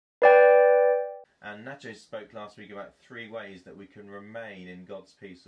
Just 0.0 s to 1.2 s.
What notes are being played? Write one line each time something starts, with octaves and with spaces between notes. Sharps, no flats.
B4 D5 G5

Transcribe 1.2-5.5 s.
And Nacho spoke last week about three ways that we can remain in God's peace